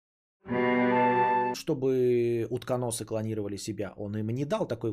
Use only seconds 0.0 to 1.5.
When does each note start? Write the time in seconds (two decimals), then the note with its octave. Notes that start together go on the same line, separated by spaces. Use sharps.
0.46 B2 G3
0.91 A5